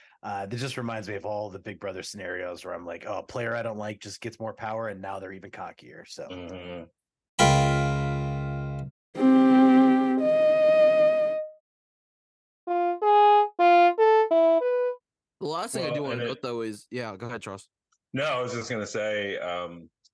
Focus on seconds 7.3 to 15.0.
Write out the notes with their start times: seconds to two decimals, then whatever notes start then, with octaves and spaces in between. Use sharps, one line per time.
7.39 C#2 F4 A#4 G5 B5
9.17 C4 G4
10.21 D#5
12.67 F4
13.02 G#4
13.59 F4
13.98 A4
14.31 E4
14.61 B4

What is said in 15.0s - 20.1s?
The last thing I do want to note though is yeah, go ahead, Charles. No, I was just going to say, um,